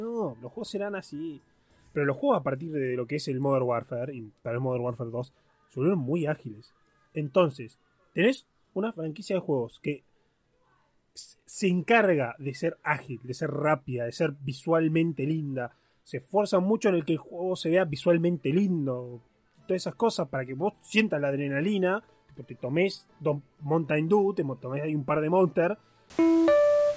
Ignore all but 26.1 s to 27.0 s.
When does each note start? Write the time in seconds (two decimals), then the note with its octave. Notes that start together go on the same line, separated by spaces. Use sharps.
26.19 E4
26.48 D5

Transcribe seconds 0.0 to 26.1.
No, los juegos serán así. Pero los juegos a partir de lo que es el Modern Warfare, y para el Modern Warfare 2, se volvieron muy ágiles. Entonces, tenés una franquicia de juegos que se encarga de ser ágil, de ser rápida, de ser visualmente linda. Se esfuerza mucho en el que el juego se vea visualmente lindo. Todas esas cosas para que vos sientas la adrenalina. te tomes Mountain Dew, te tomes ahí un par de Monster,